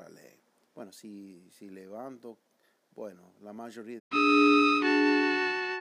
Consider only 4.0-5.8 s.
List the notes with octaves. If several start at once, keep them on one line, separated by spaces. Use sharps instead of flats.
D4 G#4 D#6 E6
F#4 A5